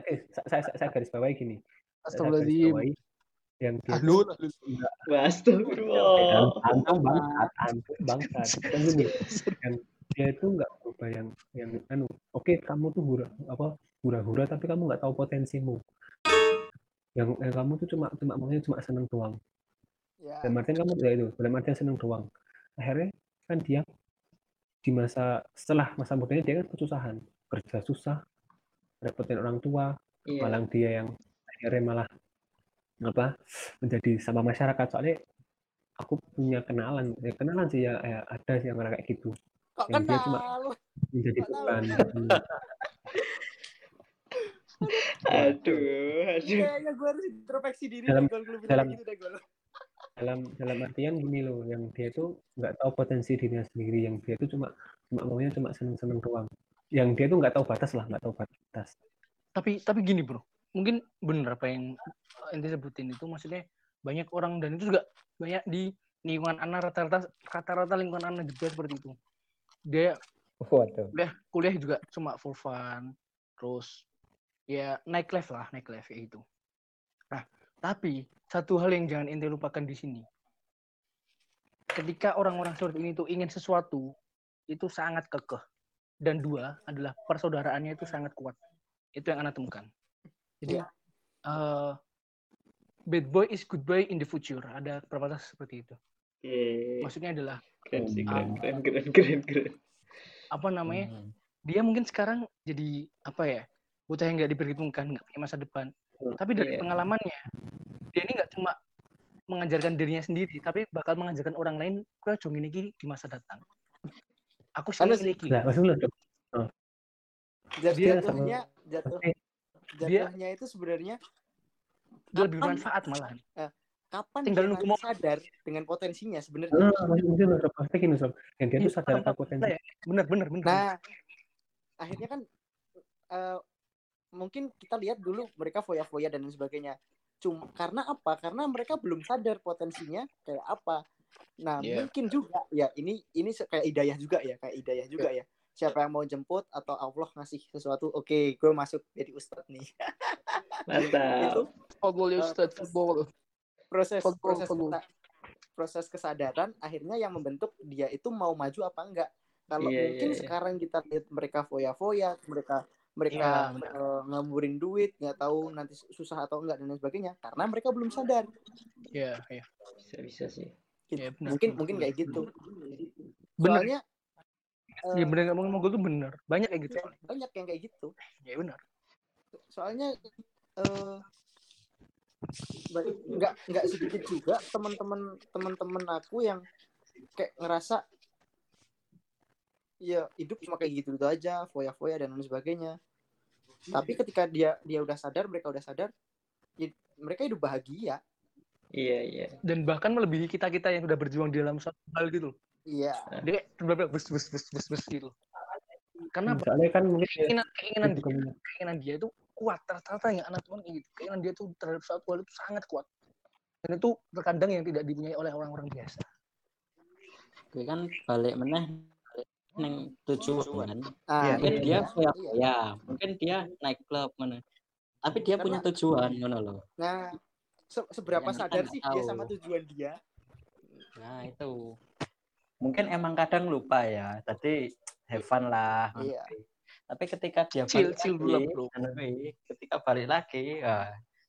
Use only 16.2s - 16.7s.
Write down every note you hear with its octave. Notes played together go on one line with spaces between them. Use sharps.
D#4 A4 C#5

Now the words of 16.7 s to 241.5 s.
Yang, yang kamu tuh cuma cuma maunya cuma seneng doang. Ya. Dalam artian kamu ya itu, dalam artian seneng doang. Akhirnya kan dia di masa setelah masa mudanya dia kan kesusahan, kerja susah, repotin orang tua, Iya. malah dia yang akhirnya malah apa menjadi sama masyarakat soalnya aku punya kenalan ya kenalan sih ya, ya ada sih yang kayak gitu Kok yang dia cuma kenal? menjadi beban Aduh, aduh. Kayaknya gue harus introspeksi diri Dalam- bilang dalam- gitu deh gue. dalam dalam artian gini loh yang dia itu nggak tahu potensi dirinya sendiri yang dia itu cuma cuma maunya cuma seneng seneng doang yang dia tuh nggak tahu batas lah nggak tahu batas Tapi tapi gini bro, mungkin bener apa yang ente sebutin itu maksudnya banyak orang dan itu juga banyak di lingkungan anak rata-rata rata-rata lingkungan anak juga seperti itu. Dia Waduh. kuliah kuliah juga cuma for fun, terus ya naik life lah naik life ya itu. Nah tapi satu hal yang jangan ente lupakan di sini, ketika orang-orang seperti ini tuh ingin sesuatu itu sangat kekeh dan dua adalah persaudaraannya itu sangat kuat. Itu yang anak temukan. Jadi Iya. eh, bad boy is good boy in the future. Ada perbatas seperti itu. Oke. Maksudnya adalah Keren sih, keren, keren, keren, keren, keren. apa namanya? Hmm. Dia mungkin sekarang jadi apa ya? Bocah yang nggak diperhitungkan, nggak punya masa depan. Tapi dari Iya. pengalamannya, dia ini nggak cuma mengajarkan dirinya sendiri, tapi bakal mengajarkan orang lain ke ini gini di masa datang. Aku sih Harus- miliki. nah maksudnya Jat- Dia Jatuhnya, jatuh. Dia- jatuhnya itu sebenarnya Dia lebih bermanfaat malahan. kapan Tinggal dia nunggu momen. sadar dengan potensinya sebenarnya. nah, maksudnya Sob, pasti gini sob yang dia tuh Iya, sadar akan potensi. Bener, bener, bener. Nah, akhirnya kan eh, mungkin kita lihat dulu mereka foya-foya dan lain sebagainya. Cuma karena apa? Karena mereka belum sadar potensinya kayak apa. Nah, Iya. mungkin juga ya ini ini kayak hidayah juga ya, kayak hidayah juga ya. Siapa yang mau jemput atau Allah ngasih sesuatu, oke, gue masuk jadi ustadz nih. Mantap. Itu Football Eh, Ustaz, football. proses Football, proses football. kesa- proses kesadaran akhirnya yang membentuk dia itu mau maju apa enggak. Kalau Iya, mungkin iya, iya. sekarang kita lihat mereka foya-foya, mereka mereka benar. eh, ngaburin duit, nggak tahu nanti susah atau enggak dan lain sebagainya karena mereka belum sadar. Iya, iya. Bisa, bisa sih. Gitu. Iya, benar. mungkin mungkin kayak gitu. Bener. Soalnya eh, Iya bener ngomong gue tuh bener. Banyak kayak gitu. banyak yang kayak gitu. Ya benar. Soalnya eh ba- nggak nggak sedikit juga teman-teman teman-teman aku yang kayak ngerasa ya hidup cuma kayak gitu gitu aja foya-foya dan lain sebagainya tapi ketika dia dia udah sadar mereka udah sadar ya, mereka hidup bahagia Iya, iya. Dan bahkan melebihi kita kita yang sudah berjuang di dalam suatu hal gitu. loh. iya Dia kayak bener-bener bus bus bus bus bus gitu. Karena apa? soalnya kan mungkin keinginan keinginan dia, keinginan dia itu kuat rata-rata yang anak tuan kayak gitu. Keinginan dia tuh terhadap suatu hal itu sangat kuat. Dan itu terkadang yang tidak dipunyai oleh orang-orang biasa. Gue kan balik meneh neng tujuan. ah, Mungkin iya, dia iya. ya, ya, mungkin dia naik klub mana. Tapi dia Karena- punya tujuan ngono loh. nah se- seberapa Yang kita sadar sih dia tahu. sama tujuan dia Nah, itu. Mungkin emang kadang lupa ya. Tadi have fun lah. Iya. Tapi ketika dia Chill, balik chill dulu, lagi, kuwi, ketika balik lagi, ya,